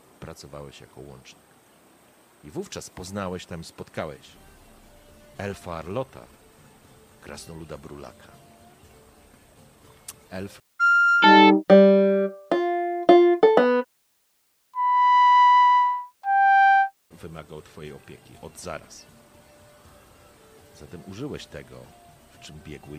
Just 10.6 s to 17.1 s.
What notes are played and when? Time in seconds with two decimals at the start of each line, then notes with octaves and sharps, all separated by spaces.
10.79 F6
11.24 G3 D#4 A4
11.70 G3
12.51 F4
13.09 F4
13.43 A4
13.57 B3
14.77 B5
16.26 G5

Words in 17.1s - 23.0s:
wymagał twojej opieki od zaraz. Zatem użyłeś tego, w czym biegły